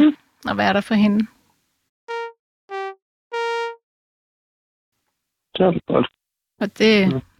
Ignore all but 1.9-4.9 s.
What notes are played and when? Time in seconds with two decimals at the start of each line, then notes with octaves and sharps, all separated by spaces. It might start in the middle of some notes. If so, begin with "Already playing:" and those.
2.09 A#4
2.71 G4
3.33 A#4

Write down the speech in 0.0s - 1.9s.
mm. og være der for hende.